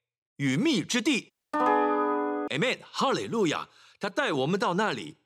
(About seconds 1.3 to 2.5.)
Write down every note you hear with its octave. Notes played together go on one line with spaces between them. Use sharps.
D4
B3
G#4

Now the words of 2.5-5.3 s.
Amen。哈利路亚。他带我们到那里。